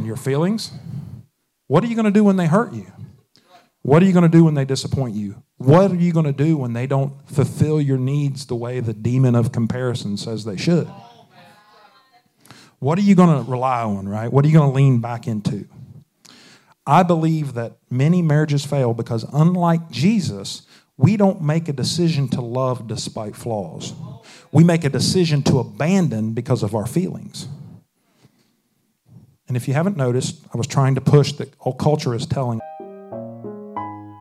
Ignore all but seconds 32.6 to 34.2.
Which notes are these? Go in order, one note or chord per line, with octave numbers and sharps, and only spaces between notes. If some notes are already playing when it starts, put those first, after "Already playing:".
Already playing: D#5 G5
G3
A#2 C#5 E5
G#3
G#2 G#5 B5